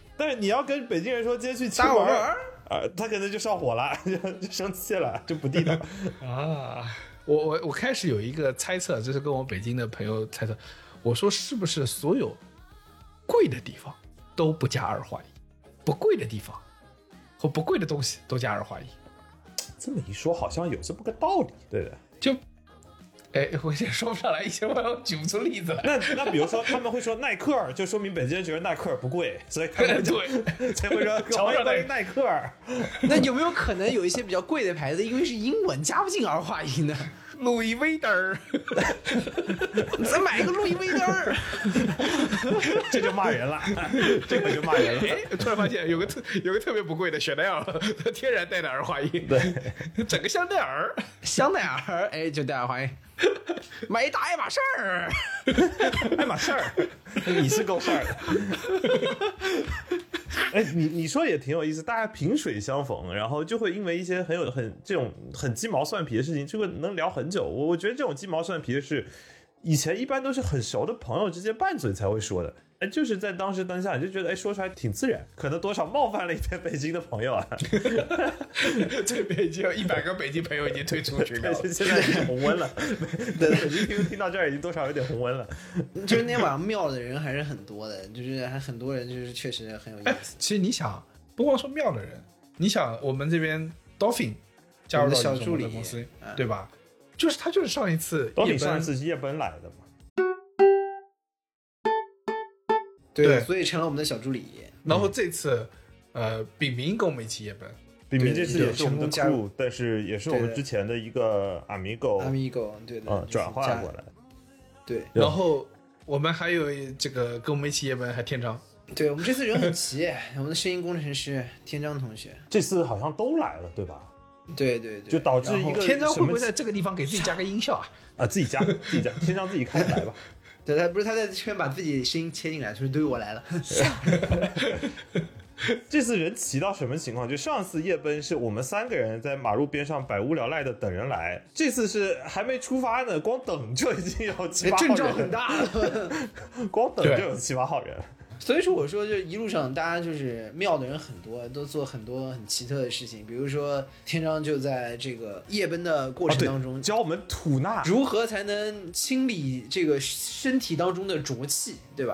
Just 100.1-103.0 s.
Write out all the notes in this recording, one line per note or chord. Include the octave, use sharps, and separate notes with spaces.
F#4
G4
A4
A4
A4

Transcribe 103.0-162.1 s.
对所以成了我们的小助理。然后这次呃炳明跟我们一起夜奔，炳明这次也是我们的成功加入 crew，但是也是我们之前的一个 amigo，Amigo，对的，嗯转化过来。对对然后我们还有这个跟我们一起夜奔还天章，对，我们这次人很齐， 我们的声音工程师天章同学，这次好像都来了，对吧？对对对，就导致一个天章会不会在这个地方给自己加个音效啊？啊自己加自己加，天章自己开来吧。对他不是他在这边把自己声音切进来，说对我来了，这次人齐到什么情况？就上次夜奔是我们三个人在马路边上百无聊赖的等人来，这次是还没出发呢，光等就已经有七八号人，阵仗很大了。光等就有七八号人。所以说，我说就一路上大家就是妙的人很多，都做很多很奇特的事情。比如说，天章就在这个夜奔的过程当中，教我们吐纳如何才能清理这个身体当中的浊气，对吧？